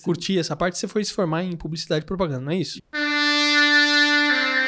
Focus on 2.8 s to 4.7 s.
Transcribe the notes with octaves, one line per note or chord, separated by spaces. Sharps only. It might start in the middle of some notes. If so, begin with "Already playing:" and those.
D4
C4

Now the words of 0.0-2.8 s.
curtia essa parte, você foi se formar em publicidade e propaganda, não é isso?